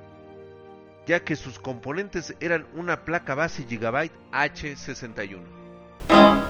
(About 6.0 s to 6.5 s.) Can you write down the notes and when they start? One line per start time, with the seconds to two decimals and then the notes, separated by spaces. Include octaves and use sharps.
6.10 E3 G#3 C#4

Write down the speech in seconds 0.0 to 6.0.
ya que sus componentes eran una placa base Gigabyte H61,